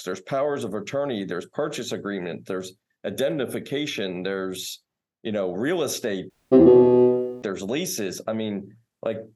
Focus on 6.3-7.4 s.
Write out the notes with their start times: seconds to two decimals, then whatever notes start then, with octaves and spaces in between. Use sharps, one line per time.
6.51 C3
6.58 E2
6.65 B2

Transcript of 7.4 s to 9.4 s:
There's leases. I mean like